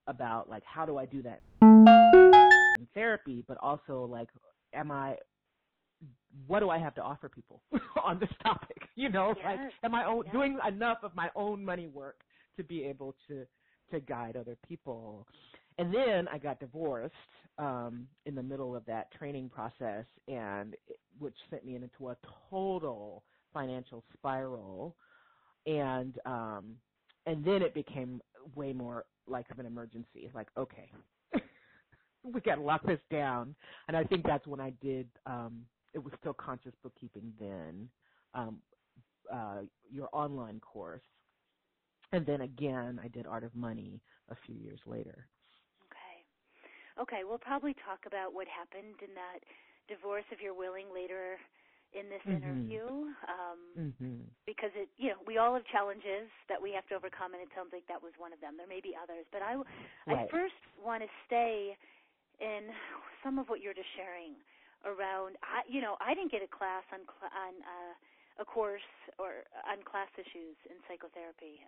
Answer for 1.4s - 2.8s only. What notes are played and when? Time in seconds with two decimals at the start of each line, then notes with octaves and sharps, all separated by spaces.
1.62 A3
1.86 F5
2.13 F#4
2.33 G#5
2.51 A6